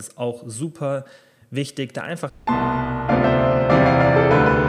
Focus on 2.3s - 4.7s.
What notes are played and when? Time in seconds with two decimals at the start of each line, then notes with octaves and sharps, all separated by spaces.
2.47 C2 B2 B3 A5 C6
3.08 D2 C3 F3 B3 D5 F5
3.24 C5 E5
3.70 E2 C3 E3 G3 D5 F5
3.86 D5 F5
4.00 D5 F5
4.16 A4
4.31 D2 D3 G3 B4
4.46 B4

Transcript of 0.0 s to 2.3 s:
ist auch super wichtig. Da einfach